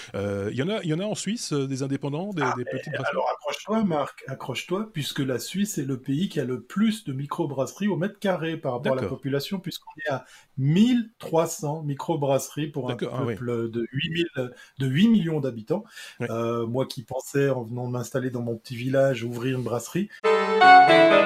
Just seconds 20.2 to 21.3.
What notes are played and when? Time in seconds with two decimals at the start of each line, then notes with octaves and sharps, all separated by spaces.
20.24 G3 G#3 A4
20.61 C#3 F#4 F#5
20.88 B2 D3 E3 E4
21.10 D#3 E3 G#3 D4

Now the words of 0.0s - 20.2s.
Il euh, y en a, il y en a en Suisse euh, des indépendants, des, ah, des petites brasseries? Alors accroche-toi, Marc, accroche-toi, puisque la Suisse est le pays qui a le plus de microbrasseries au mètre carré par rapport à la population, puisqu'on est à 1300 microbrasseries pour un peuple ah, oui. de 8000, de 8 millions d'habitants. Oui. Euh, moi qui pensais en venant de m'installer dans mon petit village ouvrir une brasserie,